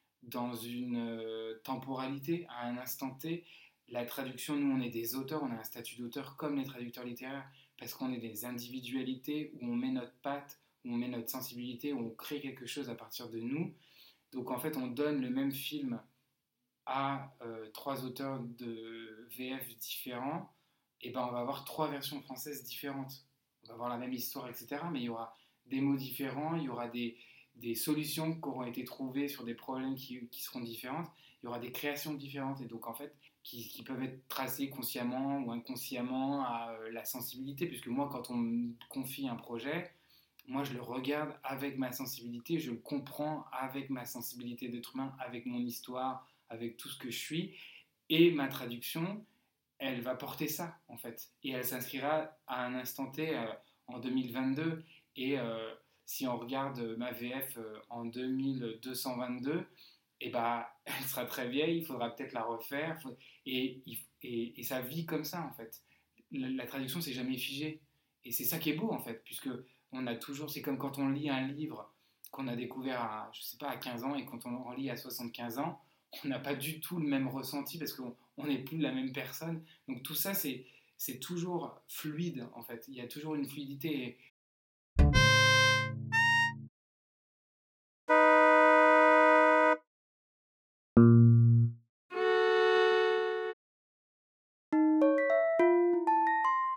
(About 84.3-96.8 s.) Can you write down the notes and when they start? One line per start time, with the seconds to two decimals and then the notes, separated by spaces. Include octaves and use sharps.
84.99 D2 D3
85.15 A2 C#3 C5
86.13 A#5
88.09 D#4 B4
90.97 A#2
92.14 F#4 A4
94.73 D#4
95.02 C#5
95.18 B6
95.30 E5
95.59 F4
95.93 E4
96.07 A5
96.27 A#6
96.45 C6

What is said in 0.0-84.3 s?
dans une euh, temporalité, à un instant T. La traduction, nous, on est des auteurs, on a un statut d'auteur comme les traducteurs littéraires, parce qu'on est des individualités où on met notre patte, où on met notre sensibilité, où on crée quelque chose à partir de nous. Donc en fait, on donne le même film à euh, trois auteurs de VF différents, et ben on va avoir trois versions françaises différentes. On va avoir la même histoire, etc. Mais il y aura des mots différents, il y aura des, des solutions qui auront été trouvées sur des problèmes qui, qui, seront différentes, il y aura des créations différentes et donc en fait qui, peuvent être tracées consciemment ou inconsciemment à euh, la sensibilité, puisque moi quand on me confie un projet, moi je le regarde avec ma sensibilité, je le comprends avec ma sensibilité d'être humain, avec mon histoire, avec tout ce que je suis, et ma traduction, elle va porter ça en fait, et elle s'inscrira à un instant T euh, en 2022 et euh, si on regarde ma VF en 2222, et eh bah, elle sera très vieille, il faudra peut-être la refaire. Et, et, ça vit comme ça, en fait. La, traduction, c'est jamais figé. Et c'est ça qui est beau, en fait, puisque on a toujours, c'est comme quand on lit un livre qu'on a découvert à, je sais pas, à 15 ans, et quand on en lit à 75 ans, on n'a pas du tout le même ressenti parce qu'on n'est plus la même personne. Donc tout ça, c'est c'est toujours fluide en fait. Il y a toujours une fluidité.